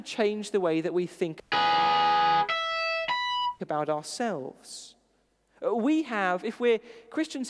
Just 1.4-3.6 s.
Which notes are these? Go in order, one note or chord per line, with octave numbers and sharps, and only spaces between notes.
G#4 B4
E5
B5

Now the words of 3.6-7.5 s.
about ourselves. We have, if we're Christians